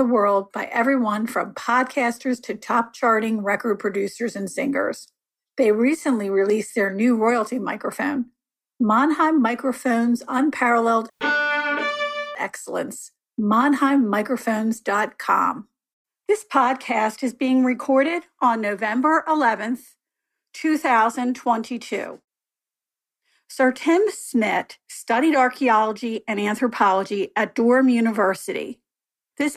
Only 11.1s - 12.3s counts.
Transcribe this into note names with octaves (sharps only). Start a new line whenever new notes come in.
D4
D5